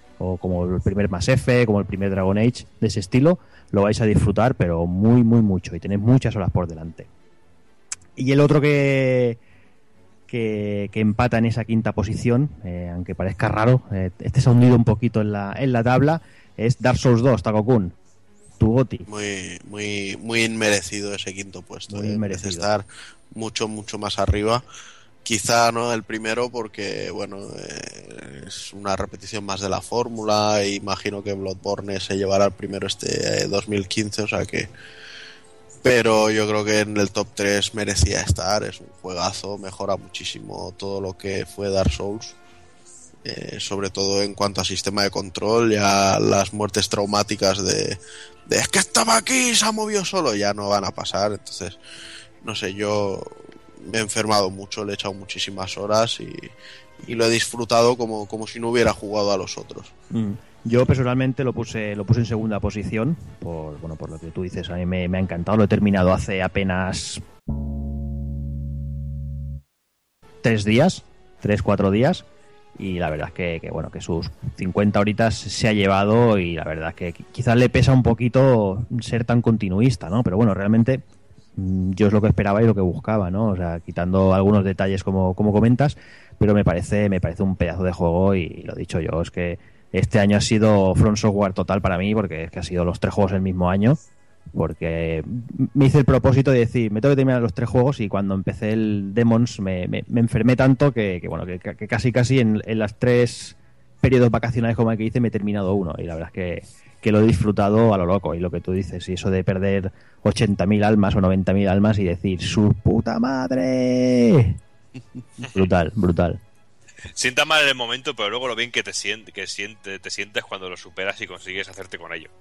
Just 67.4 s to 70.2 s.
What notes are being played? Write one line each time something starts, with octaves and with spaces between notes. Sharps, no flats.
C#2 C#3 A3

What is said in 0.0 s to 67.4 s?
o como el primer Mass Effect, como el primer Dragon Age, de ese estilo, lo vais a disfrutar, pero muy, muy mucho, y tenéis muchas horas por delante. Y el otro que, que, que empata en esa quinta posición, eh, aunque parezca raro, eh, este se ha hundido un poquito en la, en la tabla, es Dark Souls 2, Takokun. Tu goti. Muy, muy, muy inmerecido ese quinto puesto. Muy eh, inmerecido. estar mucho, mucho más arriba. Quizá no el primero porque, bueno, eh, es una repetición más de la fórmula. e imagino que Bloodborne se llevará el primero este eh, 2015, o sea que... Pero yo creo que en el top 3 merecía estar, es un juegazo, mejora muchísimo todo lo que fue Dark Souls. eh, sobre todo en cuanto a sistema de control, ya las muertes traumáticas de, es que estaba aquí se ha movido solo, ya no van a pasar. Entonces, no sé, yo me he enfermado mucho, le he echado muchísimas horas y, y lo he disfrutado como, como si no hubiera jugado a los otros. Mm. Yo personalmente lo puse, lo puse en segunda posición, por, bueno, por lo que tú dices, a mí me, ha encantado, lo he terminado hace apenas